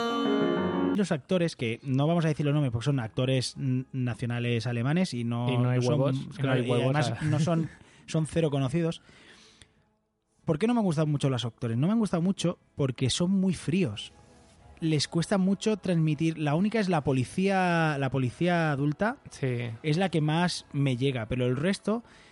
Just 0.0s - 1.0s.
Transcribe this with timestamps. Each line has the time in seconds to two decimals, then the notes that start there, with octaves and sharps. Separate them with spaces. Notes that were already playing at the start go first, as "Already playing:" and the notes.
Already playing: A#3
0.10 C#4
0.25 G#3
0.41 F3
0.57 F#2
0.73 C#4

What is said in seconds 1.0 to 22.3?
los actores, que no vamos a decir los nombres porque son actores nacionales alemanes y no, Y no hay son- huevos, no hay huevos además no son, son cero conocidos. ¿Por qué no me han gustado mucho los actores? No me han gustado mucho porque son muy fríos. Les cuesta mucho transmitir. La única es la policía, la policía adulta, Sí. es la que más me llega, pero el resto